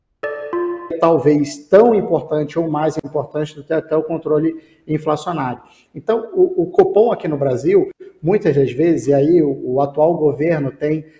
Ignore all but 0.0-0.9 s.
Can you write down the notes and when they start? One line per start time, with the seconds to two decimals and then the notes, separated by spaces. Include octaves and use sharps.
0.23 A4 D5
0.53 F4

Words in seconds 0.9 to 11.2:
talvez tão importante ou mais importante do que até o controle inflacionário. Então, o, o Copom aqui no Brasil, muitas das vezes, e aí o, o atual governo tem